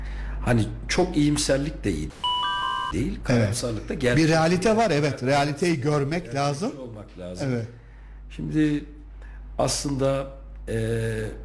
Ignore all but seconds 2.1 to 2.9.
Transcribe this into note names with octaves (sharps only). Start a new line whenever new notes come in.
B5 F#7
D6 G6
C6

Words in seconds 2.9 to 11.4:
değil. Karamsarlık da gerçek. Bir realite var evet. Realiteyi görmek lazım. olmak lazım. Evet. Şimdi aslında e,